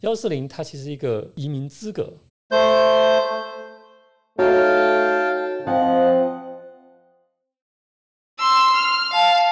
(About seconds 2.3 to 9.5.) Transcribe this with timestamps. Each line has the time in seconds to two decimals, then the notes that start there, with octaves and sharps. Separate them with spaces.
2.51 A3 C5 G6
4.39 A3 D#4 F#4 C#5 F5 G5 A5
5.67 F3 C4 D#5 F#5
8.40 C6 E6
8.75 F6
9.11 F5 A5